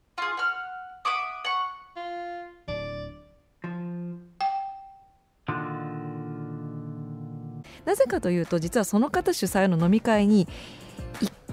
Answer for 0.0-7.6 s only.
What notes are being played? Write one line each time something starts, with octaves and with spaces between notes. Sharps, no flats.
F4 G#4
F#5 F6
E5 F#5 D6 D#6
F#5 C#6
F4
D1 D3 D5
F3
G5
A#2 D3 D#3 F4 F#4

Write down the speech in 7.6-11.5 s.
なぜかというと実はその方主催の飲み会に一